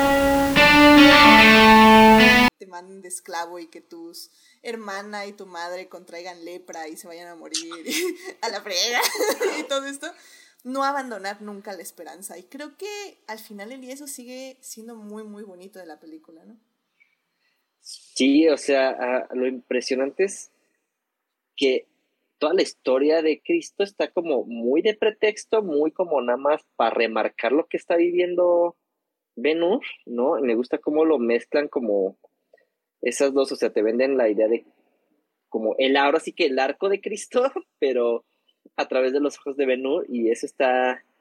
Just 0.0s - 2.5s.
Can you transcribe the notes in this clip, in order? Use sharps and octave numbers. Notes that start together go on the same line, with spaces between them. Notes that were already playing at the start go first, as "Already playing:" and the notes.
Already playing: C#4
D4
C#4
D4
A3
A3
B3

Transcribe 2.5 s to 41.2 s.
te manden de esclavo y que tus hermana y tu madre contraigan lepra y se vayan a morir a la frega y todo esto, no abandonar nunca la esperanza. Y creo que al final el eso sigue siendo muy, muy bonito de la película, ¿no? Sí, o sea, lo impresionante es que toda la historia de Cristo está como muy de pretexto, muy como nada más para remarcar lo que está viviendo Venus, ¿no? Y me gusta cómo lo mezclan como esas dos, o sea, te venden la idea de como el ahora sí que el arco de Cristo, pero a través de los ojos de Benur y eso está